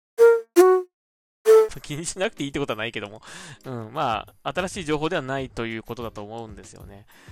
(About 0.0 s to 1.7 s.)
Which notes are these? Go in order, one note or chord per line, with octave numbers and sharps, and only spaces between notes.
A#4
F4
F#4
A4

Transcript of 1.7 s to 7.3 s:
気にしなくていいってことはないけども。うん、まあ、新しい情報ではないということだと思うんですよね。